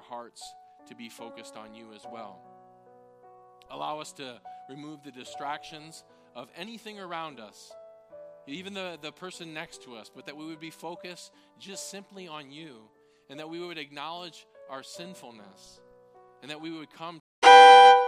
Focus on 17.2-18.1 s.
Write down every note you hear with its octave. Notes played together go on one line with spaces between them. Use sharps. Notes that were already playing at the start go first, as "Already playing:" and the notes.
B4 G5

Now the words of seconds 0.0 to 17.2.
hearts to be focused on you as well. Allow us to remove the distractions of anything around us, even the, the person next to us, but that we would be focused just simply on you and that we would acknowledge our sinfulness and that we would come